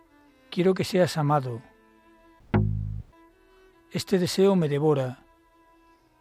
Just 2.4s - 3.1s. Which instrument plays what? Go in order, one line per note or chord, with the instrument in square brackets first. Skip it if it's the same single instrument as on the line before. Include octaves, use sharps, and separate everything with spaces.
[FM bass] G#1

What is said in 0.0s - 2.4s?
Quiero que seas amado.